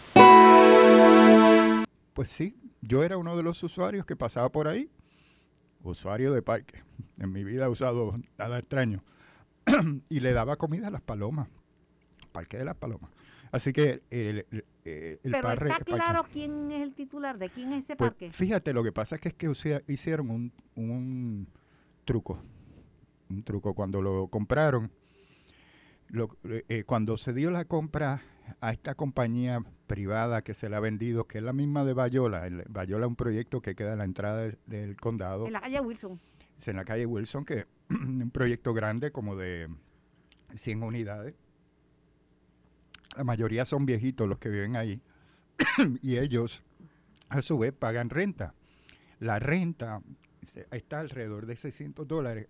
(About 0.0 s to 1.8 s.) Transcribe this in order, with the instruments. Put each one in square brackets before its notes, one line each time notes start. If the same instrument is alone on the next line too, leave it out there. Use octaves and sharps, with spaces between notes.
[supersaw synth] A3 E4 [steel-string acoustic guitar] F#4 B4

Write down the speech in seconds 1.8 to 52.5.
Pues sí, yo era uno de los usuarios que pasaba por ahí, usuario de parque. En mi vida he usado nada extraño. y le daba comida a las palomas, parque de las palomas. Así que el, el, el- el Pero parre- está parque- claro quién es el titular, de quién es ese pues, parque. fíjate, lo que pasa es que, es que usia- hicieron un, un truco. Un truco. Cuando lo compraron, lo- eh, cuando se dio la compra a esta compañía privada que se le ha vendido, que es la misma de Bayola, el, Bayola es un proyecto que queda a la entrada de- del condado, En la calle Wilson. es en la calle Wilson, que es un proyecto grande como de 100 unidades. La mayoría son viejitos los que viven ahí y ellos a su vez pagan renta. La renta está alrededor de 600 dólares.